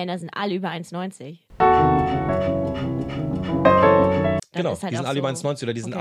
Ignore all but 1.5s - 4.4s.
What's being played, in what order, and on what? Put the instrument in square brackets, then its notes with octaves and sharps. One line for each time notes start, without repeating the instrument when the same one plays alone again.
[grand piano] E2 F#4 A4
C3 D#3
C#2
C#3 E3
F#2 C#5 E5
C#3 E3
C2
C3 E3
C#2
C3 D#3
F#2
C#3 E3
F#2 C5 D#5
C#3 E3 A4 C#5
F#2
D#3
E5